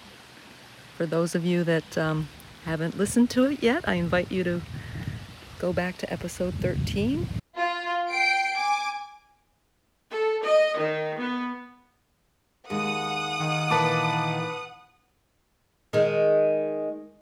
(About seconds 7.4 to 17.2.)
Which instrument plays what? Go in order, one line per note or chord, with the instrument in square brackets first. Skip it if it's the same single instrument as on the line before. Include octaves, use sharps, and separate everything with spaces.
[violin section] F4
G5 C7 D7
G#5 D6
[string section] A4
D#5
D#3
B3
[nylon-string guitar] D#2 G#3 [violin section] F#5 D#6
[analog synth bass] D#3
[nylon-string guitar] A#2 E3 [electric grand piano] B4 A5 D6
[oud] D#3 G#3